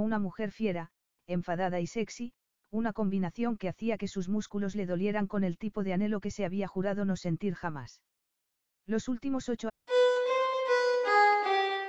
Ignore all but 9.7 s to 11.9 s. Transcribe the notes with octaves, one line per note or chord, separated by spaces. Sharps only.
B4
C5
B4
G#4
G4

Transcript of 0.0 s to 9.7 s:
una mujer fiera, enfadada y sexy, una combinación que hacía que sus músculos le dolieran con el tipo de anhelo que se había jurado no sentir jamás. Los últimos ocho